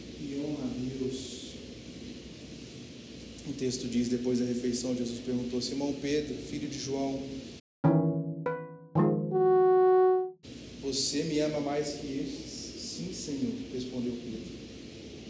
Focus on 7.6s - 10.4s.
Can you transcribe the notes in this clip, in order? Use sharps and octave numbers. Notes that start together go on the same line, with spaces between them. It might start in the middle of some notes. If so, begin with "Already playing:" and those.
D#3 E3 C#4
B4
D#3 F3 G#3
F#4